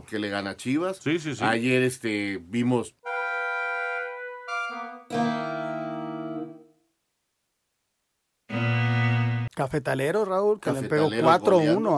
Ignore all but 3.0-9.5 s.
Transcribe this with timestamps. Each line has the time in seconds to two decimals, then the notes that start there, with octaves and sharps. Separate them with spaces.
3.06 B4 F5 G5
4.48 F5 D6 F6
4.70 A#3 B3
5.10 D#3 A#3 E4
8.49 A#2 B3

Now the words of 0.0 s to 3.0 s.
Que le gana a Chivas. Sí, sí, sí. Ayer, este, vimos.